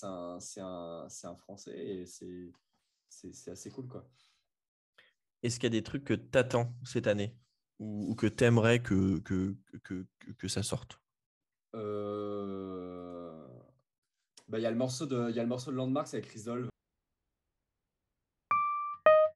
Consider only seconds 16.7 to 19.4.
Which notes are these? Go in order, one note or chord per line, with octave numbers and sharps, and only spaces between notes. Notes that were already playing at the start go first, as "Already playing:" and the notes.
D6
D#5